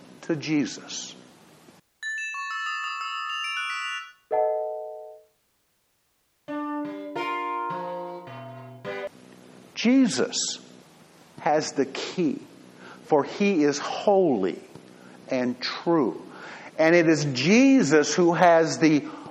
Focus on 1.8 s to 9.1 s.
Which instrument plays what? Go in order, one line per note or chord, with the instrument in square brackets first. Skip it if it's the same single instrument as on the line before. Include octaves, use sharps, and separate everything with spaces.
[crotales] A6
E7
C#6
E6
D#6
D#6
E6
F7
D7
F#6
B6
F7
[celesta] A4 B4 D#5 F#5 A5
[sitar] D4
G3
F4 A#4
F3
B2
G3 B3